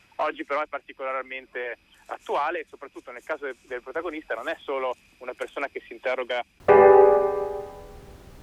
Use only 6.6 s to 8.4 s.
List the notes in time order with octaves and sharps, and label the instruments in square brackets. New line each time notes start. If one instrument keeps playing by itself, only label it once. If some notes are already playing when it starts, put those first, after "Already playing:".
[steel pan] G4 G#4 B4 D5 D#5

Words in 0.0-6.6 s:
Oggi però è particolarmente attuale e soprattutto nel caso del, del protagonista non è solo una persona che si interroga